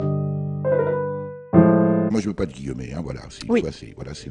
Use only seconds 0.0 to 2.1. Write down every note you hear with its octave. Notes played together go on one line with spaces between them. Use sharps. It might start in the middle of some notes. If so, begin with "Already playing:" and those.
Already playing: G2 D3 G3 D#5
C5
B4
A#4
B4
A2 F3 G#3